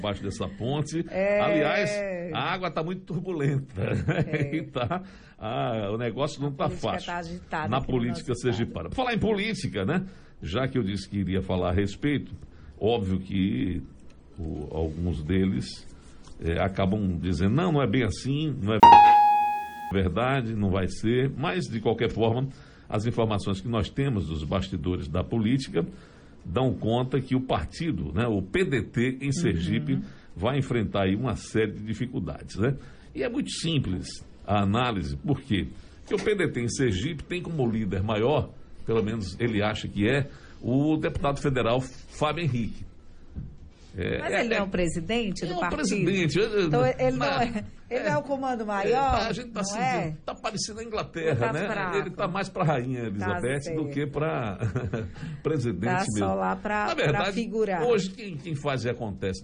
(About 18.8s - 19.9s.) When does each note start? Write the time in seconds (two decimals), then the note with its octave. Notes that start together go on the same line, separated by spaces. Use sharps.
18.83 A#5
18.92 G#5